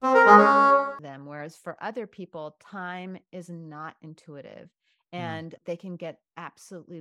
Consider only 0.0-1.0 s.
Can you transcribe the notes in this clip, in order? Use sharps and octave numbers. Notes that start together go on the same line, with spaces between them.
C4
A#4
G#3
C#4